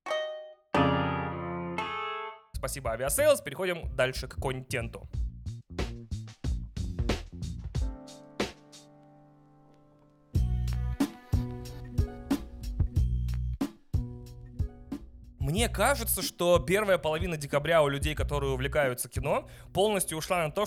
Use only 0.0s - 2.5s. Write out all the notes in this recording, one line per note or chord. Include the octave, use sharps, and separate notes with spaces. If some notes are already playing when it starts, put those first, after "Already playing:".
F#4 G4 D#5
F2 C#3 G4 G#4 A#4 D5
F3
A3 G#4 A4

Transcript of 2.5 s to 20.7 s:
Спасибо, Aviasales. Переходим дальше к контенту. Мне кажется, что первая половина декабря у людей, которые увлекаются кино, полностью ушла на то,